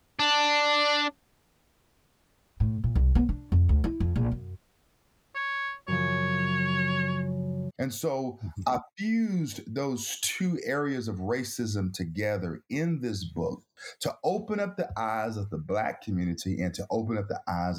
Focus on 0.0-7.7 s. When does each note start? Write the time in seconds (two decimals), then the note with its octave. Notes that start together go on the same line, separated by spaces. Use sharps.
0.20 D4
2.60 A2
2.84 A#2
2.95 C2
3.15 B3
3.29 D4
3.52 F2
3.69 D2
3.84 E4
4.00 F2
4.16 A#1
4.32 F#2
5.35 C#5
5.88 F#2 C#3 F3 C#5